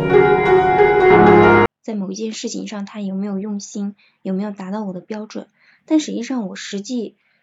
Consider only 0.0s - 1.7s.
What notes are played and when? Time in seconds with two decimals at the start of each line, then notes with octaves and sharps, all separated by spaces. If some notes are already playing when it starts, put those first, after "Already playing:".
Already playing: D#2 C#3 F#3 A#4
0.10 F#4
0.13 G#4
0.46 F#4
0.78 G#4
1.00 F#4
1.10 A#1 G#2 F3 G#3 G#4
1.26 G#4
1.43 A#4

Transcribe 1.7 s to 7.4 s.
在某一件事情上他有没有用心，有没有达到我的标准。但实际上我实际，